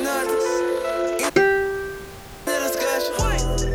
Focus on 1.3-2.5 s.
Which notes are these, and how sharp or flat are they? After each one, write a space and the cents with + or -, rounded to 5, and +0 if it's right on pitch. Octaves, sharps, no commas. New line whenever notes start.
G4 +0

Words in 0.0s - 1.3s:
nothing. End